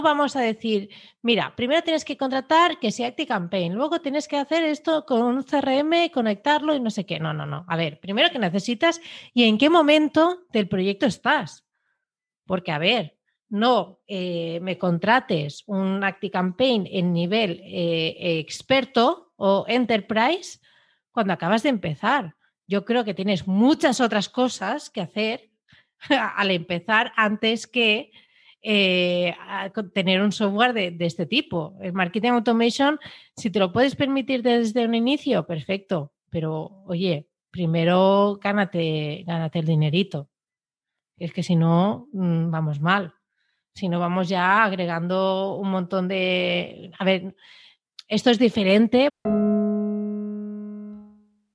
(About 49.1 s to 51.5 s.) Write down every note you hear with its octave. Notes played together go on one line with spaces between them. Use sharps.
G#3 E5